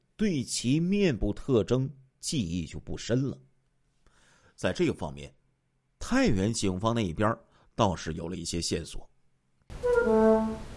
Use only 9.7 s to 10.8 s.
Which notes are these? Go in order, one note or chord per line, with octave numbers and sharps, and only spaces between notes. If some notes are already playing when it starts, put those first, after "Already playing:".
B4
A#4
A3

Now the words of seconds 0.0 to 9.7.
对其面部特征记忆就不深了。在这个方面，太原警方那一边倒是有了一些线索。